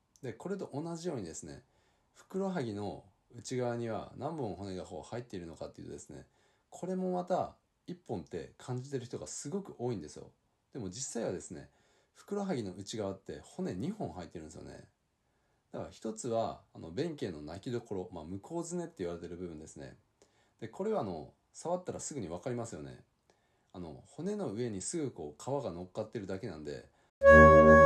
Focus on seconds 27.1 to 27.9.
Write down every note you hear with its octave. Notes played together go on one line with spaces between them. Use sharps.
D#2 C#5
D#2
C#5